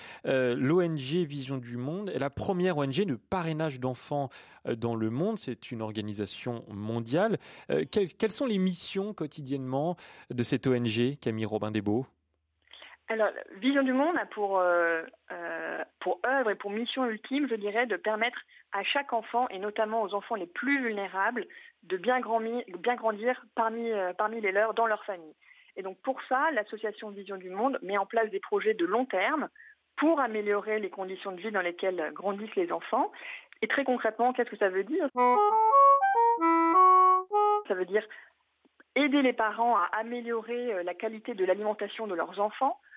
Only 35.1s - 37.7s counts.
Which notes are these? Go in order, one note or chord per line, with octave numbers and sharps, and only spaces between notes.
B3
G#4
A4
C#5
G5
A#4
E4
F#4
G#4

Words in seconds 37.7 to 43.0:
Ça veut dire aider les parents à améliorer euh, la qualité de l'alimentation de leurs enfants